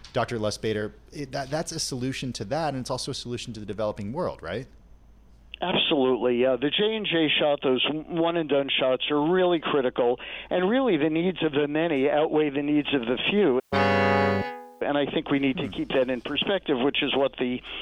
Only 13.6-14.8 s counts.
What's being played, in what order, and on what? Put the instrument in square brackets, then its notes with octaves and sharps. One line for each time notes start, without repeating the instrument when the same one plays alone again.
[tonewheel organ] G2 G3 [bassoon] C#3 [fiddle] B3 G#4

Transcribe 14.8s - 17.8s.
And I think we need to hmm. keep that in perspective, which is what the